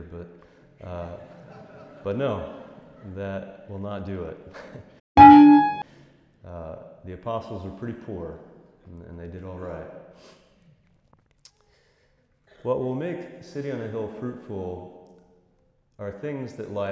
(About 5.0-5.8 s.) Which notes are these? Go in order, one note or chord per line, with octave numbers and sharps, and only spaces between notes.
D4 G#5